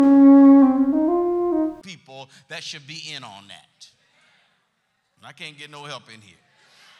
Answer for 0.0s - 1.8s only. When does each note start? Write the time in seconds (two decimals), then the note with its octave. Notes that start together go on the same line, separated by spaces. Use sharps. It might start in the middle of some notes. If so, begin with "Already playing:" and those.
Already playing: C#4
0.63 C4
0.78 C#4
0.93 D#4
1.08 F4
1.52 D#4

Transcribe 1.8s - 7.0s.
people that should be in on that. And I can't get no help in here.